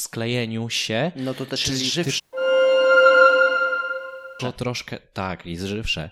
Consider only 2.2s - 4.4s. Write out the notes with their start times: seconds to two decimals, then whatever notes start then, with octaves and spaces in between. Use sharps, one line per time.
2.38 C5 F6